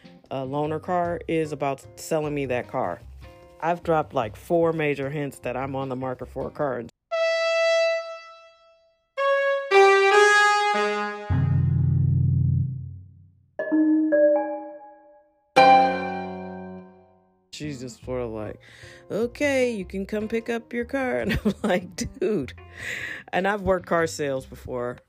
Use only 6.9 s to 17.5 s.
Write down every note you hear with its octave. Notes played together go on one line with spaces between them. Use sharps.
E5
C#5
G4
G#4
G#3
F#2 C3 D#3 C4
D#5
D#4
D5
G#5
F#2 C5 G5